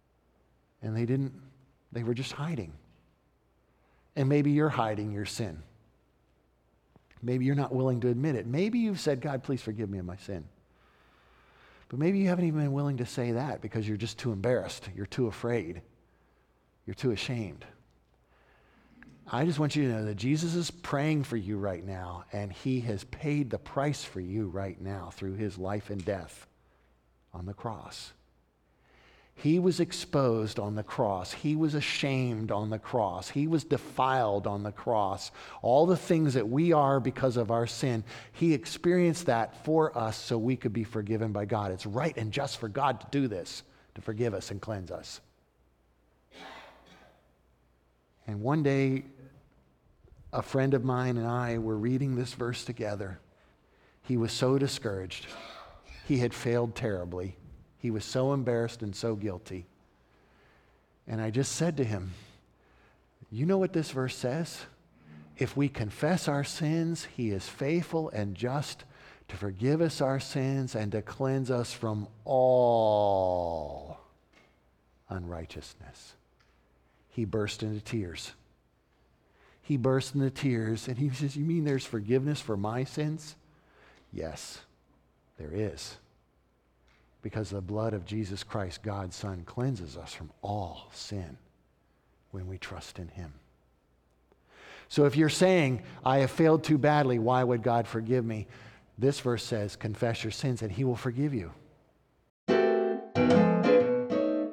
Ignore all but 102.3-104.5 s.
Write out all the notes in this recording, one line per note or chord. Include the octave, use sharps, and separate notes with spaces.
A3 C4 F#4 G4 A4 A#4
E2 B2 D#3 G5
F3 G#3 A4
A#3 C4 D4 F4 G#4 B4
B2
A3 D#4 C#5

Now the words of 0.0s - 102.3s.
And they didn't, they were just hiding. And maybe you're hiding your sin. Maybe you're not willing to admit it. Maybe you've said, God, please forgive me of my sin. But maybe you haven't even been willing to say that because you're just too embarrassed. You're too afraid. You're too ashamed. I just want you to know that Jesus is praying for you right now, and he has paid the price for you right now through his life and death on the cross. He was exposed on the cross. He was ashamed on the cross. He was defiled on the cross. All the things that we are because of our sin, He experienced that for us so we could be forgiven by God. It's right and just for God to do this, to forgive us and cleanse us. And one day, a friend of mine and I were reading this verse together. He was so discouraged. He had failed terribly. He was so embarrassed and so guilty. And I just said to him, You know what this verse says? If we confess our sins, he is faithful and just to forgive us our sins and to cleanse us from all unrighteousness. He burst into tears. He burst into tears and he says, You mean there's forgiveness for my sins? Yes, there is because the blood of Jesus Christ, God's Son, cleanses us from all sin when we trust in Him. So if you're saying, I have failed too badly, why would God forgive me? This verse says, confess your sins and He will forgive you.